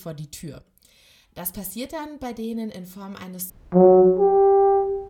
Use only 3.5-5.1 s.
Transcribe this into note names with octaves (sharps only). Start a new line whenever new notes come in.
F#3
G4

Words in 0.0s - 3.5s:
vor die Tür. Das passiert dann bei denen in Form eines